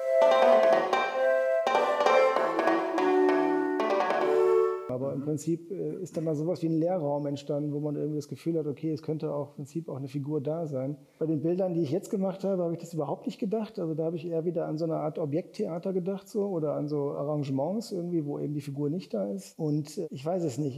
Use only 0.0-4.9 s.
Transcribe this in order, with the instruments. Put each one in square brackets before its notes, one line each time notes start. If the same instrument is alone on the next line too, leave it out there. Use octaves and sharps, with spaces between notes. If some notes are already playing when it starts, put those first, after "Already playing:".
Already playing: [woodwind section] C5 E5
[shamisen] D4
C4
B3
A3
E3
F#3
C4
[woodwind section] C5 E5
[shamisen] C4
[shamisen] D4 [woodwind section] B4 D5
[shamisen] D4
[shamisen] C4 [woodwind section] A4 C5
[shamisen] E3 [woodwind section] F#4 A4
[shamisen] E3 [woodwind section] E4
[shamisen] F#3
[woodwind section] E4
E4
[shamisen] F#3 [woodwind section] D4 F#4
[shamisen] E3
A3
G3
F#3
E3
[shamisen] D3 [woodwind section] F#4 A4